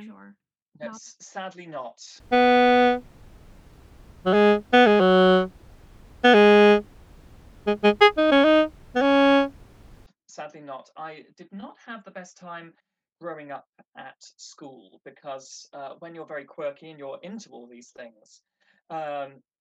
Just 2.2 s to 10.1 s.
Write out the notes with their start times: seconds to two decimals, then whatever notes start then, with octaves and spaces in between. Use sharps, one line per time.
2.32 B3
4.26 F#3
4.33 G#3
4.73 B3
4.87 G#3
5.00 F#3
6.24 B3
6.34 G#3
7.67 G#3
7.84 G#3
8.01 G#4
8.18 D#4
8.32 C#4
8.44 D#4
8.96 B3
9.01 C#4